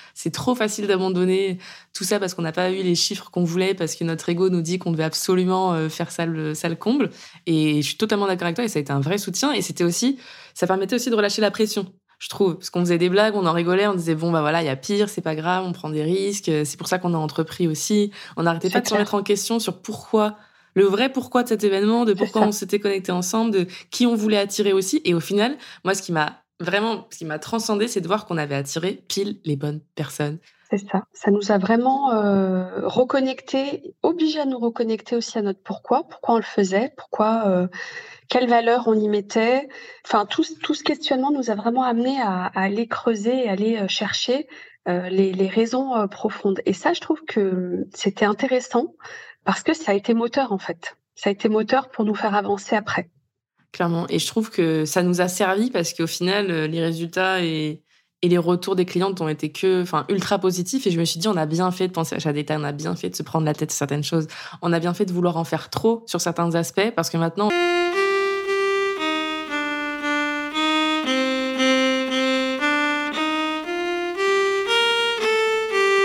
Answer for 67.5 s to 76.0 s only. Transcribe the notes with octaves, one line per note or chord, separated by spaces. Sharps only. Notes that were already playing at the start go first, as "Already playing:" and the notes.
Already playing: F4
G4
G4
D#4
D4
D4
D#4
C4
C4
C4
D4
D#4
F4
G4
A#4
A4
G4